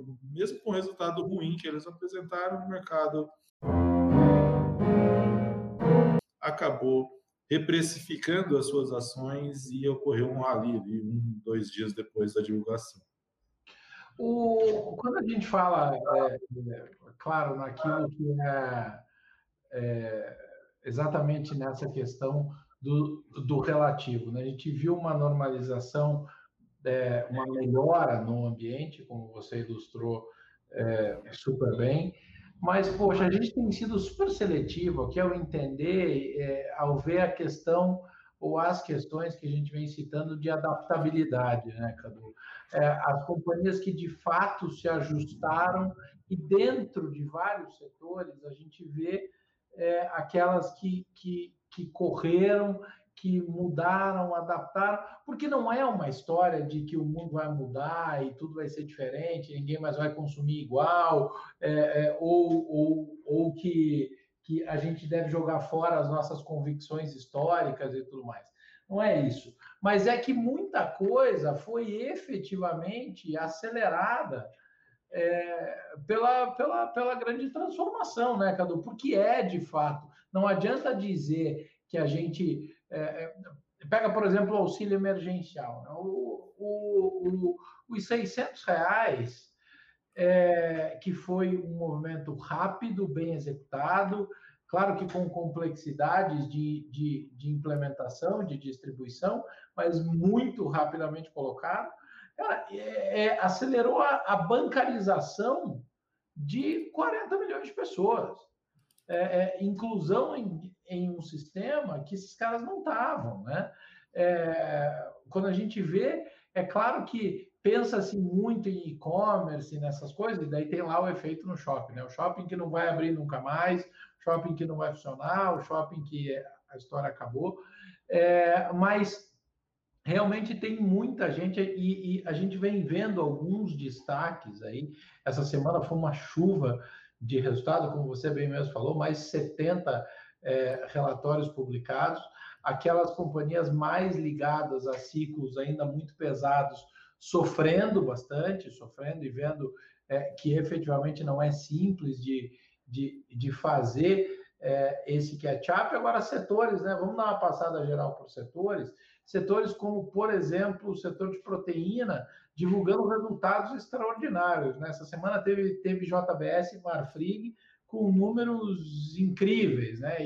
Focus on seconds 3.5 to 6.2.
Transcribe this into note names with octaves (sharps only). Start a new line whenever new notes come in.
F2
D2 G2 B2 D3 D#3 B3
G2 A#2 F3 G#3
C#3 E3 G#3 A#3 B3